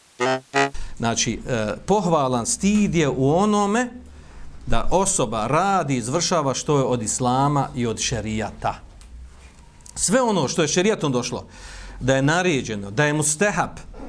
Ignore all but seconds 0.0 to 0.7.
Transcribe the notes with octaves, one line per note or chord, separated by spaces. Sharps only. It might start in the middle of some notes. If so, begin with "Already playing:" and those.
B2
C3
C#3